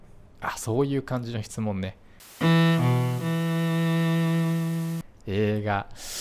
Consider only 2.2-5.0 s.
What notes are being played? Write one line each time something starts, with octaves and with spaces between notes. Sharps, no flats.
E3
B2
E3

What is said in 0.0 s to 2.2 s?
あ、そういう感じの質問ね。